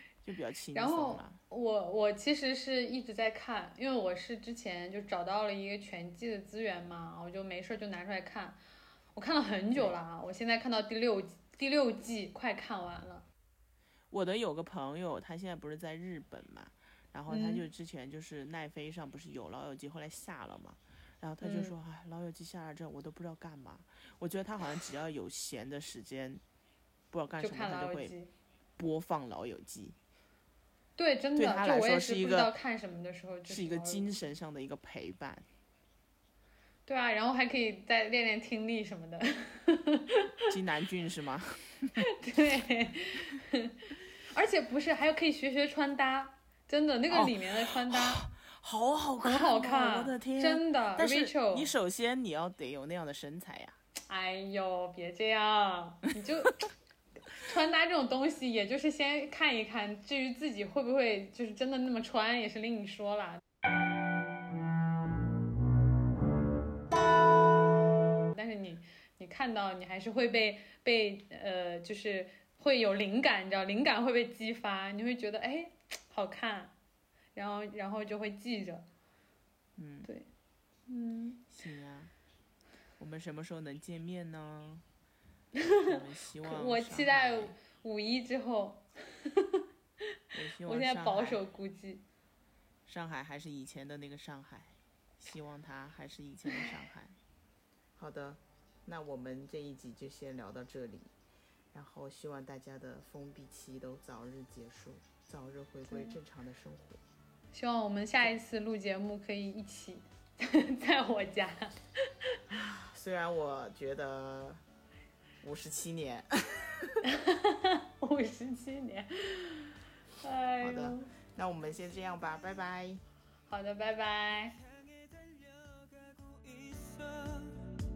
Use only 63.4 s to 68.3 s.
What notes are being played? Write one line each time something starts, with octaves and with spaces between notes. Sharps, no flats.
F3 D4 B4 F#5 G5
E3
A#1
B1
D2
E3 E4 F#4 A4